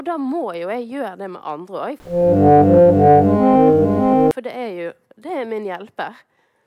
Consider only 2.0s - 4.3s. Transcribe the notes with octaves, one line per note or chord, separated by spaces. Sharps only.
F3
G2
D3
G2
F3
G2
D3
G2
G#3
C4
D#3
G2
G#3
C4
D#3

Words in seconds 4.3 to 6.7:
for det er jo det er min hjelper.